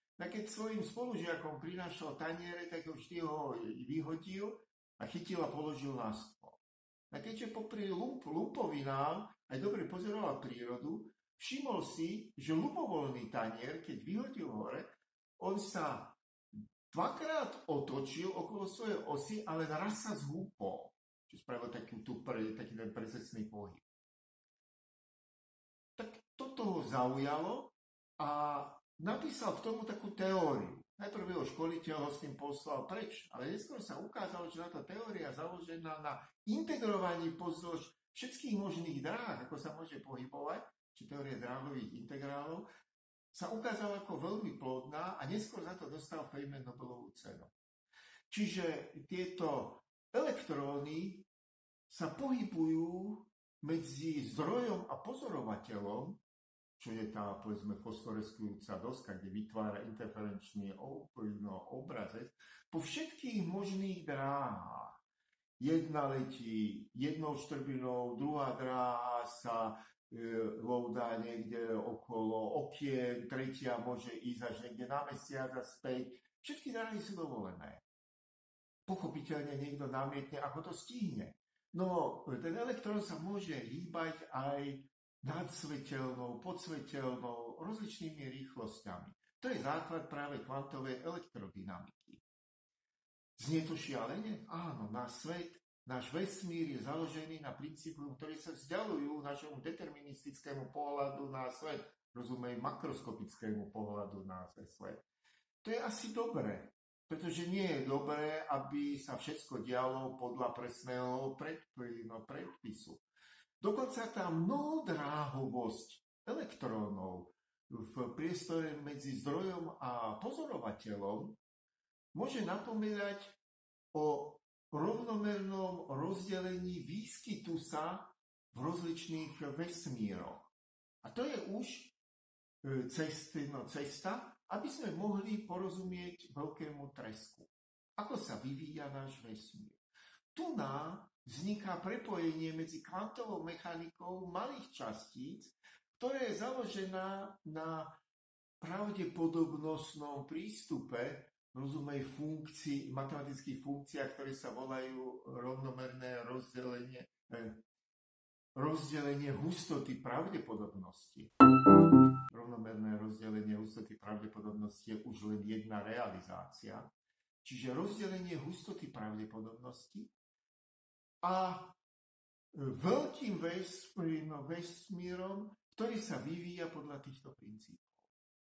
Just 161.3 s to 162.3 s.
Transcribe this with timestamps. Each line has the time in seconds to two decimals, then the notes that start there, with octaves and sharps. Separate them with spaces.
161.40 C3 E6
161.66 E3 G3 D4
161.92 C3